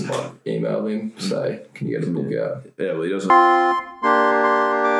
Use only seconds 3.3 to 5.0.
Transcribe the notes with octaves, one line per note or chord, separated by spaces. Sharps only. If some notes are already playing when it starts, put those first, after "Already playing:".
Already playing: C4 F4 C6
A#3 D4 G4 C6
C6
D6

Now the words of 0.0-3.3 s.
And might email him say, "Can you get a book out?" Yeah, well, he doesn't